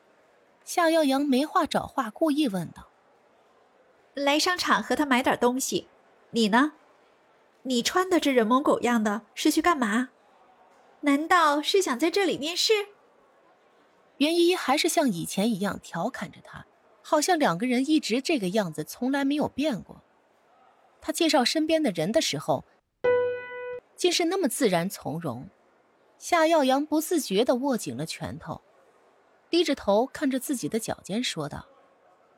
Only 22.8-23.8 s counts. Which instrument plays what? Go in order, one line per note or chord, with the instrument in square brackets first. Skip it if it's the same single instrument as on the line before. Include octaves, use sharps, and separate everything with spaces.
[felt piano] B4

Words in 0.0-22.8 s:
夏耀阳没话找话，故意问道。来商场和他买点东西，你呢？你穿的这人模狗样的，是去干嘛？难道是想在这里面试？袁依依还是像以前一样调侃着他，好像两个人一直这个样子，从来没有变过。他介绍身边的人的时候，